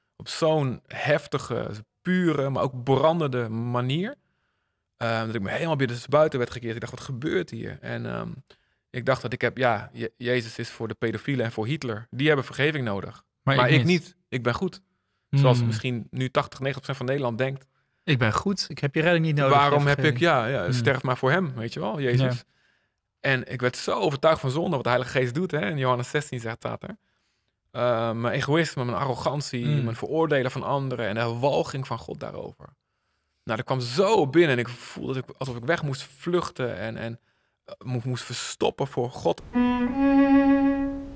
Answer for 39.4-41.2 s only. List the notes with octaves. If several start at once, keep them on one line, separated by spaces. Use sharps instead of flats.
B3
C#4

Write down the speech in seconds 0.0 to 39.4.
op zo'n heftige, pure, maar ook brandende manier. Ehm, dat ik me helemaal binnen buiten werd gekeerd. Ik dacht, wat gebeurt hier? En ehm, ik dacht dat ik heb, ja, Je- Jezus is voor de pedofielen en voor Hitler. Die hebben vergeving nodig. Maar, ik, niet. Ik ben goed. Zoals Mm. misschien nu 80, 90% van Nederland denkt. Ik ben goed. Ik heb je redding niet nodig. Waarom heb ik, ja, ja Mm. sterf maar voor hem, weet je wel, Jezus. Ja. En ik werd zo overtuigd van zonde, wat de Heilige Geest doet. Hè? In Johannes 16 zegt dat er. Eh, mijn egoïsme, mijn arrogantie, Mm. mijn veroordelen van anderen en de walging van God daarover. Nou, dat kwam zo binnen en ik voelde dat ik, alsof ik weg moest vluchten en, en eh, mo- moest verstoppen voor God.